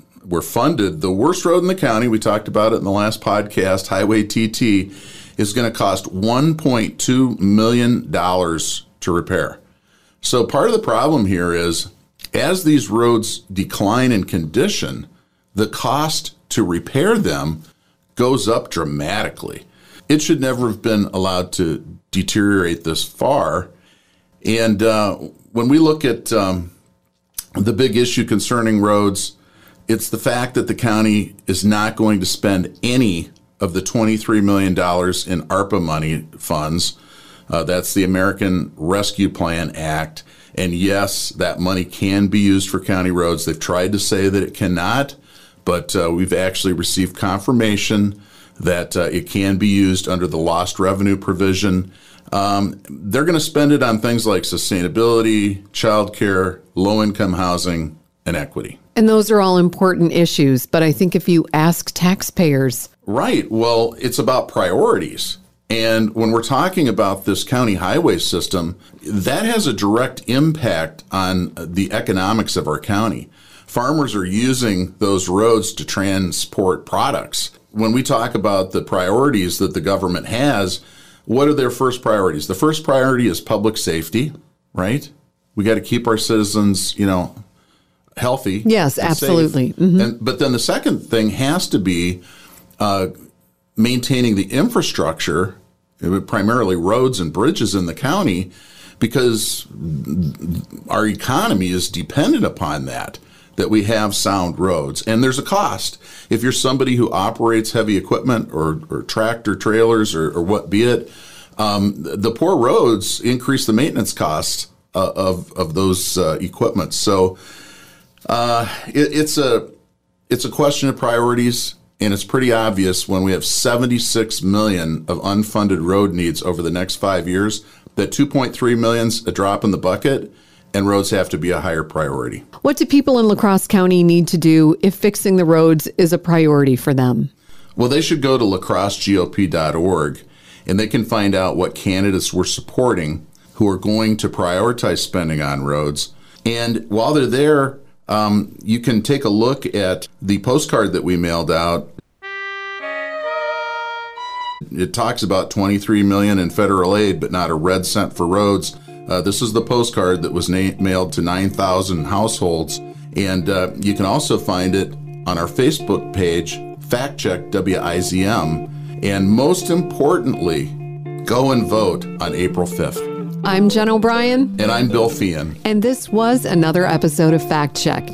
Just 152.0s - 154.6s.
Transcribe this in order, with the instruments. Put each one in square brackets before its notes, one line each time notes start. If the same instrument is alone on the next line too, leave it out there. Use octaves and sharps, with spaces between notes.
[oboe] G4
[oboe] C#4 [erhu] D#5
[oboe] A#4
[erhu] B5